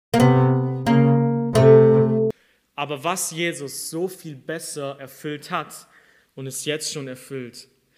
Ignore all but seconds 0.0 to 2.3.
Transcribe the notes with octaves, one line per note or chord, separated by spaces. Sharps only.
A#3
C3 B3
C#3 A#3
C3 A3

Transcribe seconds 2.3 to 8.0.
aber was Jesus so viel besser erfüllt hat und es jetzt schon erfüllt.